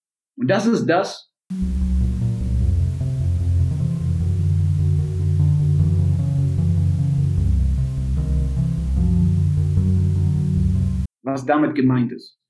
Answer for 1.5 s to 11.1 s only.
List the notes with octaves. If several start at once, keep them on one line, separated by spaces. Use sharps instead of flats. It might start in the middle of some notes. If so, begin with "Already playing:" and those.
Already playing: F#3
C2
C2
A#2
A#2
C2
F2
C3
C3
F2
F2
C3
D#3
C3 E3
F2
F#2
D3
D3
F#2
F#2
D3
D3
F#2
F#2 E3
C#3
C#3
F#2
F#2 E3
C#3
C#3
F#2
C2
C3
C3
C2
C2 D#3
C3
C3 E3
C2
F#2 F3
D3
D3
F#2
F#2 F#3
D3
D3 F#3
F#2
C#2
C3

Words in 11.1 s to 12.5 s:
was damit gemeint ist.